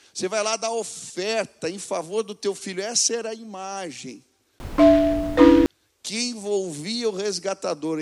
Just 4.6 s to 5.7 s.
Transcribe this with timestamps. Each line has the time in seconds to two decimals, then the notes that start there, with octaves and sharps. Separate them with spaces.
4.78 D4 E5
5.37 C#4 D4 E4 B4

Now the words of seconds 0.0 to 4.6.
Você vai lá dar oferta em favor do teu filho. Essa era a imagem